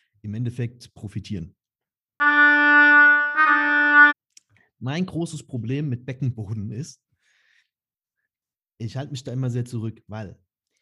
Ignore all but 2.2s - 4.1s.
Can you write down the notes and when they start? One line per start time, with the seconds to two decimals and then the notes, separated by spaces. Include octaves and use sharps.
2.21 D4
3.37 D#4
3.46 D4